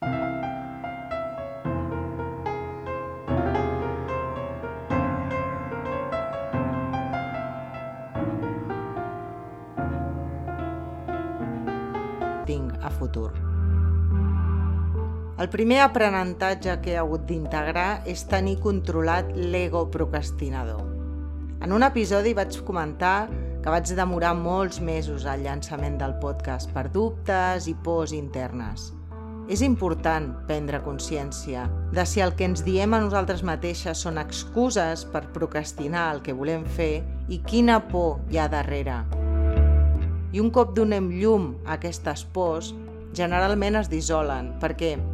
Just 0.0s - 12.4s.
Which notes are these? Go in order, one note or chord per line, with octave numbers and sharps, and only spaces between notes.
C2 C3 E3 F5
E5
F5
G5
F5
E5
C#5
F1 E2 E3 C5
A#4
A#4
G#4
C5
E1 E2 C3 E3 C#5
F4
G4
G#4
A#4
C5
C#5
A#4
G1 F2 C#3 C5
C5
A#4
C5
C#5
E5
C#5
G1 F2 C3 C5
C5
G5
F5
E5
E5
A#1 G#2 E3 C#5
A#4
G4
F4
E1 E2 C#3 F4
F4
E4
F4
E4
C2 A#2
G4
G#4
F4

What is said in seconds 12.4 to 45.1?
tinc a futur. El primer aprenentatge que he hagut d'integrar és tenir controlat l'ego procrastinador. En un episodi vaig comentar que vaig demorar molts mesos al llançament del podcast per dubtes i pors internes. És important prendre consciència de si el que ens diem a nosaltres mateixes són excuses per procrastinar el que volem fer i quina por hi ha darrere. I un cop donem llum a aquestes pors, generalment es dissolen, perquè